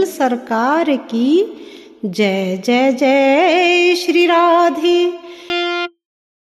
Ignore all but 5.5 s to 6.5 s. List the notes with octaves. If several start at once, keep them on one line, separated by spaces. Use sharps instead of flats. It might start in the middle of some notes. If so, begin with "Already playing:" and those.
Already playing: F4